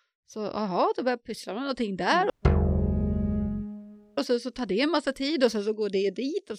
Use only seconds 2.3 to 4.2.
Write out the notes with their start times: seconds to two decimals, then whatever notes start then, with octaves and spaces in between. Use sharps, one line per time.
2.45 F#1 D#2 G#3